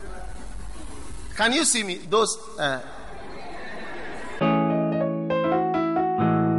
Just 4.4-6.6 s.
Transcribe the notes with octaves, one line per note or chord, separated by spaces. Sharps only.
E3 A3 C#4 G#4 C#5
D#5
D#5
C#5
C5
E4
F#4
E4
F#4
A2 E3 G#3